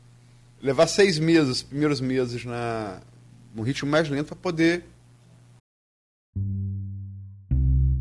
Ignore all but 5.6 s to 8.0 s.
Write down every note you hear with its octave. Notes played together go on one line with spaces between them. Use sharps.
G2
C2